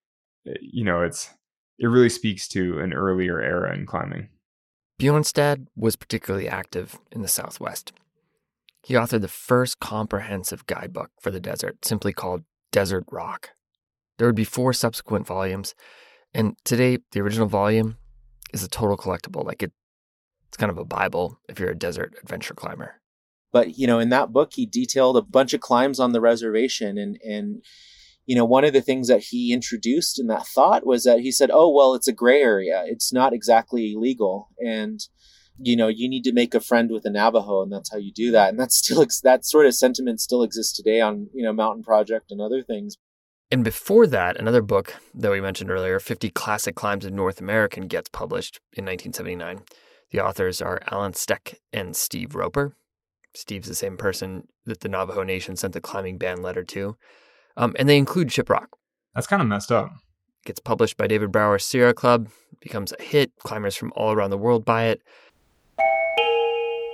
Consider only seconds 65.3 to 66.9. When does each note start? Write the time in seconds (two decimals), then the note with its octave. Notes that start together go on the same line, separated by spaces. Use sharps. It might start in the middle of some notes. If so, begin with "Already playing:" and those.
65.79 E5 G5 C#7
66.17 A#4 G#5 D#7 F7 G7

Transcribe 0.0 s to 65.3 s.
Eh, you know, it's it really speaks to an earlier era in climbing. Bjornstad was particularly active in the Southwest. He authored the first comprehensive guidebook for the desert, simply called Desert Rock. There would be four subsequent volumes, and today the original volume is a total collectible. Like it, it's kind of a Bible if you're a desert adventure climber. But you know, in that book, he detailed a bunch of climbs on the reservation, and and you know, one of the things that he introduced in that thought was that he said, "Oh, well, it's a gray area. It's not exactly legal, and you know, you need to make a friend with a Navajo, and that's how you do that." And that's still that sort of sentiment still exists today on you know Mountain Project and other things. And before that, another book that we mentioned earlier, 50 Classic Climbs of North American, gets published in 1979. The authors are Allen Steck and Steve Roper. Steve's the same person that the Navajo Nation sent the climbing ban letter to. Um, and they include Shiprock. That's kind of messed up. Gets published by David Brower's Sierra Club, becomes a hit. Climbers from all around the world buy it.